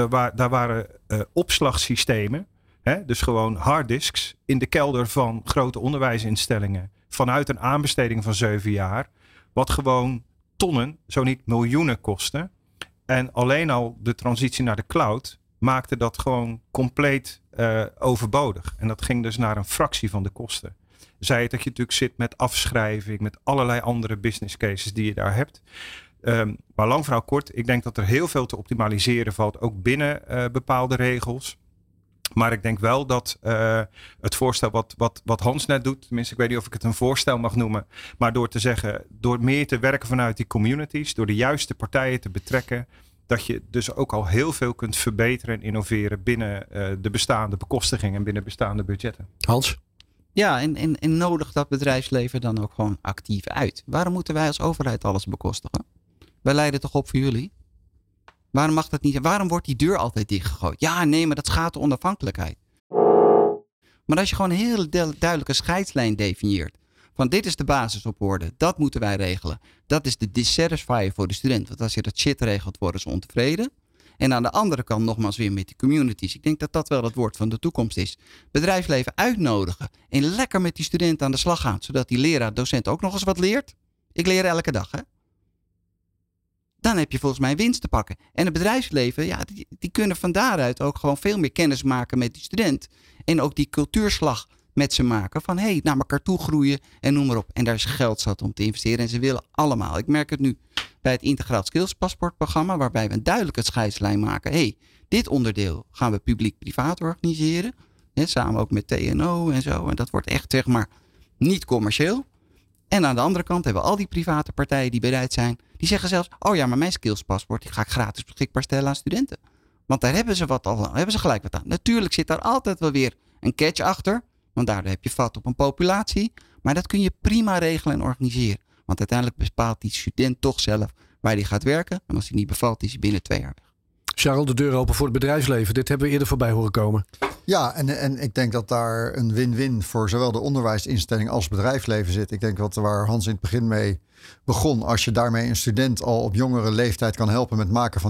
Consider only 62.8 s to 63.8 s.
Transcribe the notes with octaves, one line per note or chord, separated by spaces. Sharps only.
A2 D3 F3 A#3 F#4 G#4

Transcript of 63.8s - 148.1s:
Maar als je gewoon een hele duidelijke scheidslijn definieert. Van dit is de basis op orde. Dat moeten wij regelen. Dat is de dissatisfier voor de student. Want als je dat shit regelt, worden ze ontevreden. En aan de andere kant nogmaals weer met die communities. Ik denk dat dat wel het woord van de toekomst is. Bedrijfsleven uitnodigen en lekker met die studenten aan de slag gaan. Zodat die leraar, docent ook nog eens wat leert. Ik leer elke dag hè. Dan heb je volgens mij winst te pakken. En het bedrijfsleven, ja, die, kunnen van daaruit ook gewoon veel meer kennis maken met die student. En ook die cultuurslag met ze maken. Van hey, naar elkaar toe groeien en noem maar op. En daar is geld zat om te investeren. En ze willen allemaal. Ik merk het nu bij het Integraal Skills Paspoortprogramma. Waarbij we een duidelijke scheidslijn maken. hey, dit onderdeel gaan we publiek-privaat organiseren. samen ook met TNO en zo. En dat wordt echt zeg maar niet commercieel. En aan de andere kant hebben we al die private partijen die bereid zijn. Die zeggen zelfs, oh ja, maar mijn skillspaspoort die ga ik gratis beschikbaar stellen aan studenten. Want daar hebben ze wat al, hebben ze gelijk wat aan. Natuurlijk zit daar altijd wel weer een catch achter. Want daardoor heb je vat op een populatie. Maar dat kun je prima regelen en organiseren. Want uiteindelijk bepaalt die student toch zelf waar hij gaat werken. En als hij niet bevalt, is hij binnen twee jaar weg. Charles, de deur open voor het bedrijfsleven. Dit hebben we eerder voorbij horen komen. Ja, en, en ik denk dat daar een win-win voor zowel de onderwijsinstelling als bedrijfsleven zit. Ik denk dat waar Hans in het begin mee begon, als je daarmee een student al op jongere leeftijd kan helpen met maken van